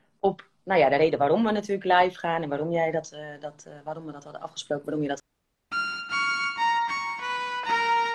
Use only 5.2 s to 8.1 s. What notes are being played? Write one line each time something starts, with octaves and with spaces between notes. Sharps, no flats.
F6
C#6 F6
A#5
C#6
B4
A#4 A#5